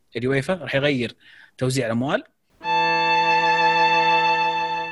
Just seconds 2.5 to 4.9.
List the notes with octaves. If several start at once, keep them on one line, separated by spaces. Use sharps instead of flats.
E3 A5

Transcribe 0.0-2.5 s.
اليويفا راح يغير توزيع الأموال